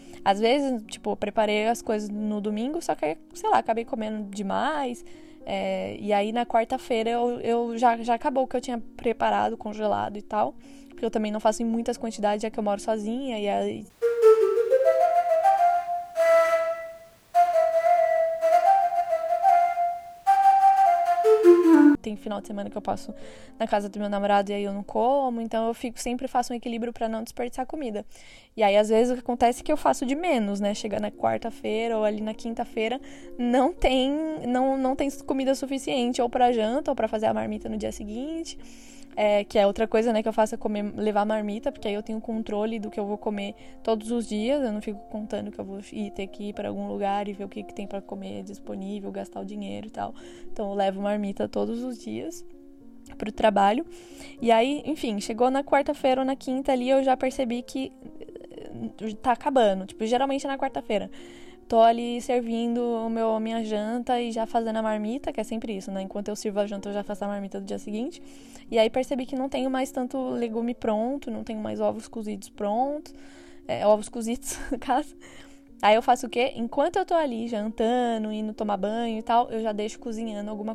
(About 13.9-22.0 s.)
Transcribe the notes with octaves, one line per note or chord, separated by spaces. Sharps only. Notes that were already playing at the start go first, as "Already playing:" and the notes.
A#4
A4
G4
A#4
C5
E5
F5
F5
E5
G5
F5
E5
F5
E5
E5
F5
E5
E5
F5
G5
F5
F5
E5
F5
G5
F5
G5
G5
G5
G5
F5
F5
A4
F4
E4
D4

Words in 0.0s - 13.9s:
às vezes, tipo, eu preparei as coisas no domingo, só que, sei lá, acabei comendo demais. É, e aí, na quarta-feira, eu, eu já, já acabou o que eu tinha preparado, congelado e tal porque eu também não faço em muitas quantidades, já que eu moro sozinha, e aí